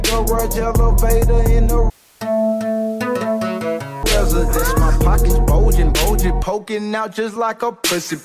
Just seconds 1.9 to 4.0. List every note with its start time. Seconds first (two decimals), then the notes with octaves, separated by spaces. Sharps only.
2.21 A3
2.61 A3
3.01 B3
3.15 F#3
3.21 A3
3.41 F#3
3.61 E3
3.80 C#3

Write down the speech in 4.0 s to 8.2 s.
residence. My pockets bulging, bulging, poking out just like a pussy